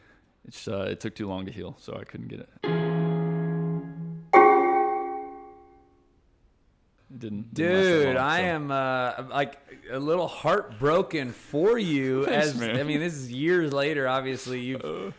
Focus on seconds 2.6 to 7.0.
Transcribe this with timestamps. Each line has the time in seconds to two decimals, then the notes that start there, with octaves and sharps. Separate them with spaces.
2.64 E3 C#4 F4 G#4
4.33 C#4 F4 G4 G#4 G5